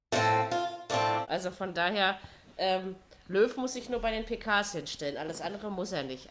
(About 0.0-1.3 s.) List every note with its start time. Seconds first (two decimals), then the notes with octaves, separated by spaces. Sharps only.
0.12 A2 F3 C4 A4
0.51 F4
0.90 A2 F3 C4 D4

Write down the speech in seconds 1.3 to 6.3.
Also von daher, ähm, Löw muss sich nur bei den PKs hinstellen, alles andere muss er nicht.